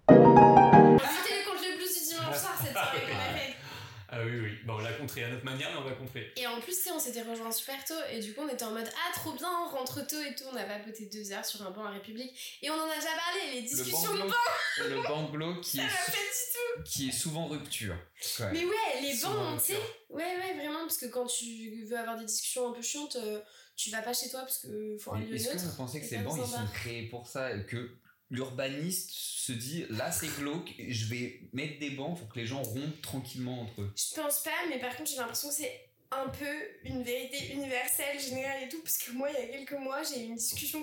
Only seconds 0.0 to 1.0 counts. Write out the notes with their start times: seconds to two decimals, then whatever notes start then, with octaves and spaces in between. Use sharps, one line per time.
0.09 C#3 E3 G3 A#3 D#5
0.25 A#5
0.36 G#5
0.41 A#5
0.57 G5
0.72 D#3 G3 A#3 G#5